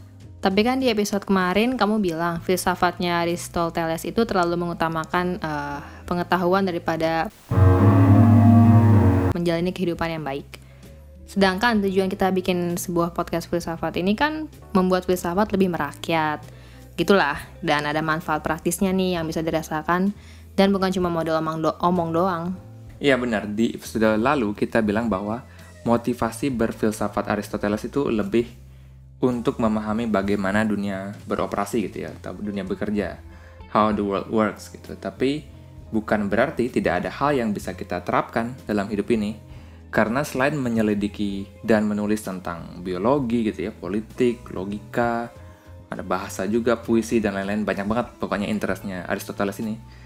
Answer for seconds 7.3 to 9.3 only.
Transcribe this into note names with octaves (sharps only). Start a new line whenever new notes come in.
F#2 A#2
G#2 C#4
A#3
G#2 A#3
A#2
F#2 C#4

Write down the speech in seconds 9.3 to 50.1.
menjalani kehidupan yang baik. Sedangkan tujuan kita bikin sebuah podcast filsafat ini kan membuat filsafat lebih merakyat. Gitulah, dan ada manfaat praktisnya nih yang bisa dirasakan dan bukan cuma model omong, do omong doang. Iya benar, di episode lalu kita bilang bahwa motivasi berfilsafat Aristoteles itu lebih untuk memahami bagaimana dunia beroperasi gitu ya, atau dunia bekerja, how the world works gitu. Tapi bukan berarti tidak ada hal yang bisa kita terapkan dalam hidup ini. Karena selain menyelidiki dan menulis tentang biologi gitu ya, politik, logika, ada bahasa juga, puisi dan lain-lain banyak banget pokoknya interestnya Aristoteles ini.